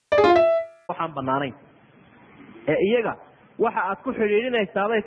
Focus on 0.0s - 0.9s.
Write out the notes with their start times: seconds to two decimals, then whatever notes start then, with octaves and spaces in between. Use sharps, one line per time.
0.12 D5
0.18 G#4
0.24 F4
0.30 F5
0.36 E5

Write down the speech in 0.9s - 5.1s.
waxaan banaanayn ee iyaga waxa aad ku xidhiidhinaysaabay